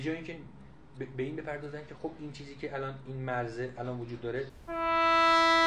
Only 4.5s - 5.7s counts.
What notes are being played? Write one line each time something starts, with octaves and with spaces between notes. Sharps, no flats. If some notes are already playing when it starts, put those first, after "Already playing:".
E4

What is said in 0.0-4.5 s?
جای اینکه به این بپردازن که خب این چیزی که الان این مرزه الان وجود داره